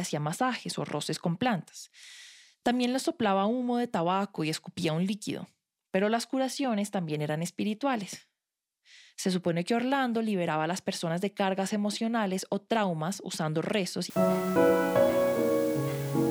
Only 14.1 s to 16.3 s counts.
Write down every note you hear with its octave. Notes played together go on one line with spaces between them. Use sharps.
F#3 E5
C#4 E4 B4
B2 C#5
A#3 D#4
C#3
E3 A#3 C#4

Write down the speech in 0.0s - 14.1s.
hacía masajes o roces con plantas. También le soplaba humo de tabaco y escupía un líquido, pero las curaciones también eran espirituales. Se supone que Orlando liberaba a las personas de cargas emocionales o traumas usando rezos